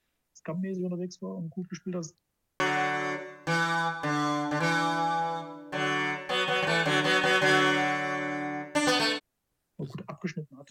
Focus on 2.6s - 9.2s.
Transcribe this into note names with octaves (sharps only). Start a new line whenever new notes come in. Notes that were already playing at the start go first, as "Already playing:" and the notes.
Already playing: D3 F#3
E3
D3
D3
E3
D3 F#3
F#3 B3
F#3 B3
F#3
E3 A3
D3 F#3
F#3 B3
F#3 B3
D3 F#3
D4
B3
A3